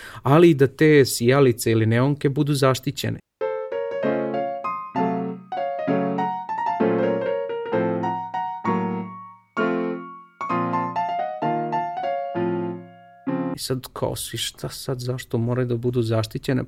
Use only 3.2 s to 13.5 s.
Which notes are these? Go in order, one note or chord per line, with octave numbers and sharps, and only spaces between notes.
A4 C5
A#4 C#5
C#5
C#3 A3 C#4 F4 C5 D#5
C#5 F5
C6 D#6
C3 F#3 A3 F5 A5
F#5
C#5 F5
D#5
C#3 F#3 A3 C#5 F5
F#5 A#5
A5
A#5
F5 A5
A#2 F#3 A3 C#4 F4 A4 C5
C5
A#4 C#5
C5
A#4 C#5
A#4
A#4
A2 F3 C4 A4 C5
F#5 A#5
F#5 A#5
A2 F#3 A#3 A#5 C#6
F3 A3 C4 F4 C#6 F6
C#6
A#2 F3 C4 F4 C6 D#6
A5 C6
F5 A5
F5
D#5 F#5
D#3 A#3 F4 F5 A5
F5 A5
F#5
C#5 F5
A2 F3 C4 F4
C#3 F3 C4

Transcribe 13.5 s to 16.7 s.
I sad kao svi šta sad, zašto moraju da budu zaštićene?